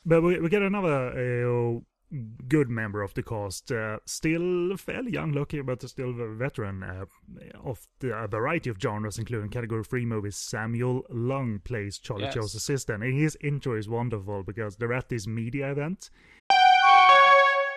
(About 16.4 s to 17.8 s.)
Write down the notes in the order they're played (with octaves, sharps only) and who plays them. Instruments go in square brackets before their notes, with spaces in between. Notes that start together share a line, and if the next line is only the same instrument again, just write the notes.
[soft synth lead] F#5 [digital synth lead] G5
[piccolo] C#6
[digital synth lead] C#5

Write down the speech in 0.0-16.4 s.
But we, we get another uh, good member of the cast, uh, still fairly young looking, but still a veteran uh, of the, a variety of genres, including category three movies. Samuel Lung plays Charlie Yes. Cho's assistant, and his intro is wonderful because they're at this media event.